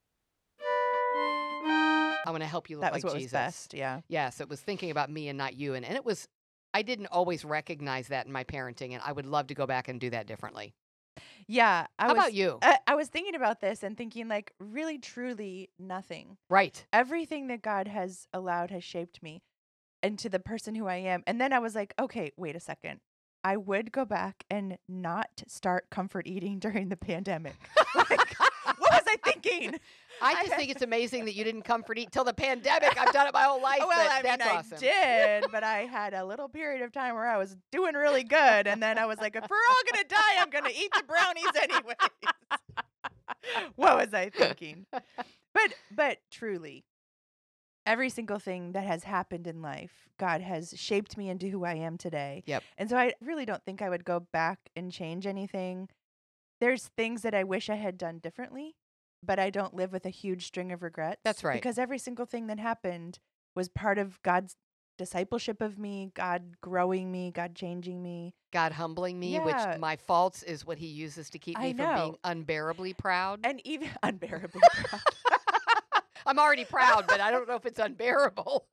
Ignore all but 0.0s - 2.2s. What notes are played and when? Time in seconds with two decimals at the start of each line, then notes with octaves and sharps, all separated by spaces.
0.61 B4 D5
1.12 D4 C6
1.63 D#4 D#5 G5